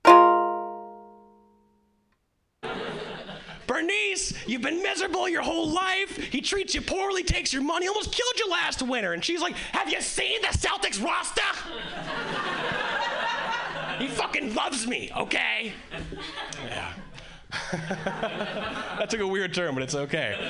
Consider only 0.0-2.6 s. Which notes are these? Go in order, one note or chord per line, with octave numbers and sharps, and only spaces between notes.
G#3 F4 A#4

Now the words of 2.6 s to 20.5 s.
Bernice, you've been miserable your whole life. He treats you poorly, takes your money, almost killed you last winter. And she's like, Have you seen the Celtics roster? He fucking loves me, okay? Yeah. that took a weird turn, but it's okay.